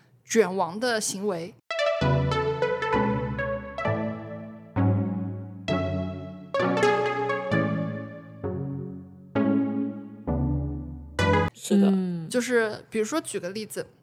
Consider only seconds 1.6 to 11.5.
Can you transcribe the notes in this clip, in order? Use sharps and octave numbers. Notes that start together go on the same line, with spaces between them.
E5
D5
E5
E2 C#3 F#3 B4
A4
B4
A4
C#2 B2 G#3 C#4 B4
C#5
E5
A2 E3 A3 D5
G#2 F#3 C#4
F#2 D3 F#3 C#4 E5
C#5
B2 F#3 C#4 D5
A4
G#4
G#4
C#5
A2 E3 G#3 C#4 D5
F#2 C#3 F#3
A2 G#3 C#4
D2 C#3 E3 B3 D4
F#2 E3 G#3 D4 B4
G#4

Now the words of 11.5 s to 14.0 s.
是的，就是比如说举个例子，